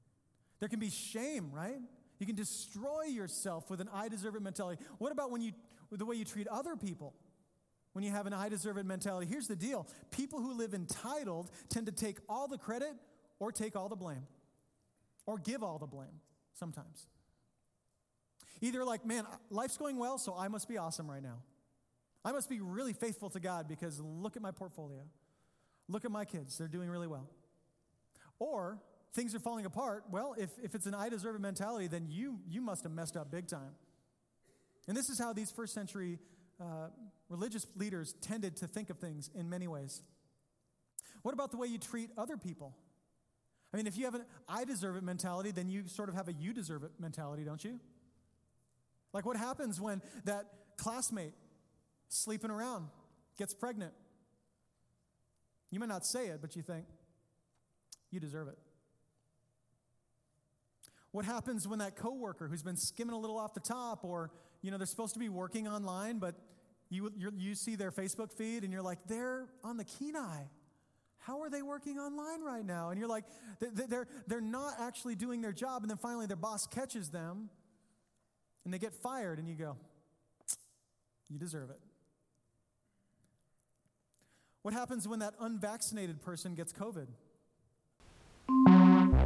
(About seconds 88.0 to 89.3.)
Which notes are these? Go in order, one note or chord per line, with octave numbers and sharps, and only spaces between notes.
C4
F#3
C2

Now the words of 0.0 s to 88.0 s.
There can be shame, right? You can destroy yourself with an I deserve it mentality. What about when you the way you treat other people? When you have an I deserve it mentality, here's the deal. People who live entitled tend to take all the credit or take all the blame. Or give all the blame sometimes. Either like, man, life's going well, so I must be awesome right now. I must be really faithful to God because look at my portfolio. Look at my kids, they're doing really well. Or things are falling apart. Well, if, if it's an I deserve it mentality, then you, you must have messed up big time. And this is how these first century uh, religious leaders tended to think of things in many ways. What about the way you treat other people? I mean, if you have an I deserve it mentality, then you sort of have a you deserve it mentality, don't you? Like, what happens when that classmate sleeping around gets pregnant? You may not say it, but you think, you deserve it. What happens when that coworker who's been skimming a little off the top, or you know they're supposed to be working online, but you you see their Facebook feed and you're like, they're on the Kenai. How are they working online right now? And you're like, they're they're not actually doing their job, and then finally their boss catches them, and they get fired, and you go, you deserve it. What happens when that unvaccinated person gets COVID?